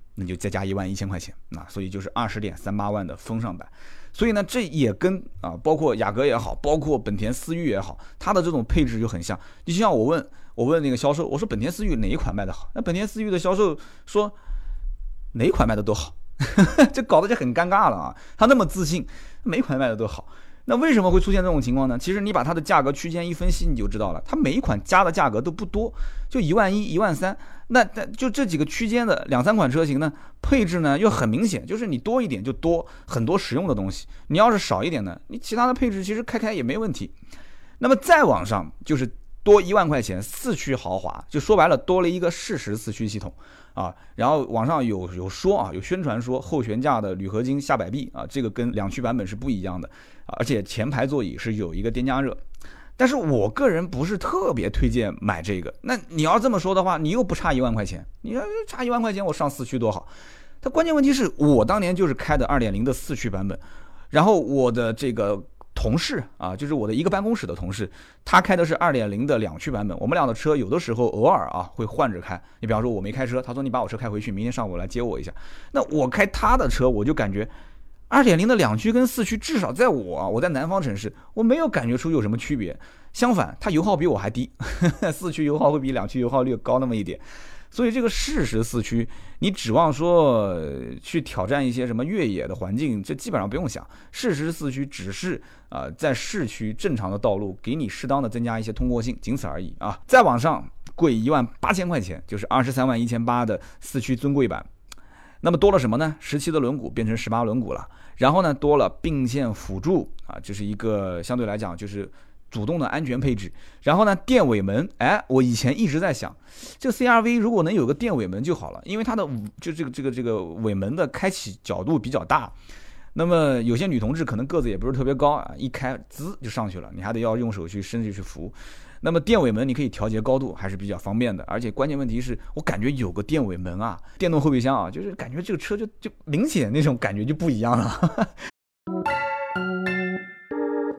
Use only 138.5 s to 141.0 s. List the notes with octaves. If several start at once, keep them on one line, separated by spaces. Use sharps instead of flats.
F#3 E4
C#5 A5 F6 B6
F#3 F6
A6 C7 E7
D4 G#4 A#4